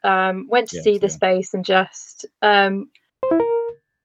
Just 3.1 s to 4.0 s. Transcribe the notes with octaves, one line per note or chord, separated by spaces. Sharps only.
C5
E4
A#4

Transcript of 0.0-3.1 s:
Um, went to yes, see the yeah. space and just, um,